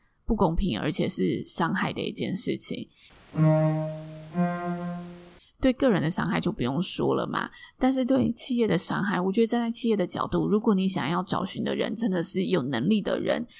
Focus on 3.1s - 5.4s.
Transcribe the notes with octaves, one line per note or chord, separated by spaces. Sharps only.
D#3
F3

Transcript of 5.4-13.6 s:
对个人的伤害就不用说了嘛。但是对企业的伤害，我觉得站在企业的角度，如果你想要找寻的人真的是有能力的人，